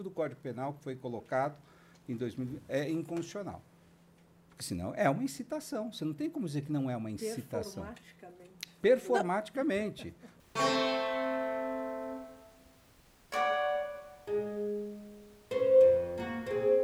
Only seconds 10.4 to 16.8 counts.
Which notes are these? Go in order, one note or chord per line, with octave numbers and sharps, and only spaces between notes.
A3 C4
C#5 D5 F#5 B5
G#3
C#4 B4 C5
F2
A#3 F#4
C4 G#4